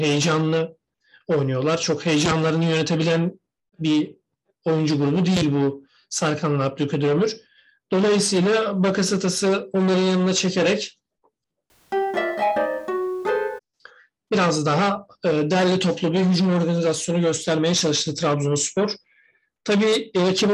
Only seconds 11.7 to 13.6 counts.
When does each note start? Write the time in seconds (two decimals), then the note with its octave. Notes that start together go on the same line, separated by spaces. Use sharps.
11.92 G4
12.14 F4 A#4 D5 E5
12.38 D#5 E5 G5 G#5
12.56 D#4 C5 D5
12.88 F#4
13.25 G#4 A4 B4 C5